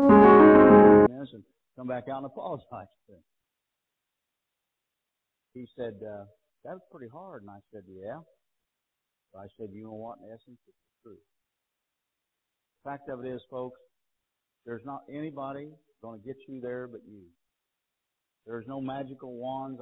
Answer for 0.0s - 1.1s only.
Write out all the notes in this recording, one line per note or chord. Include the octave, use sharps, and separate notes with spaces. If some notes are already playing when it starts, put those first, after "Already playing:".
Already playing: C#4
G#3
F#4
D#4
C4
G#3
D#4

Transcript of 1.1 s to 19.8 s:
minutes and come back out and apologized. He said, uh, that was pretty hard. And I said, yeah. I said, you know what? In essence, it's the truth. The fact of it is, folks, There's not anybody going to get you there but you. There's no magical wands.